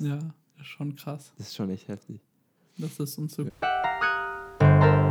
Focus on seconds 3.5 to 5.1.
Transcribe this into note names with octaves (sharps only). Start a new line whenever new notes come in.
G4 E5 F#5
F5 A#5
D#6 F6 F#6 G#6 C#7 D#7
G1 C5
A#4 C5 E5 A5 A#5 C6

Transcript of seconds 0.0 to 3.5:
Ja, Schon krass. Das ist schon echt heftig. Dass es uns so ja.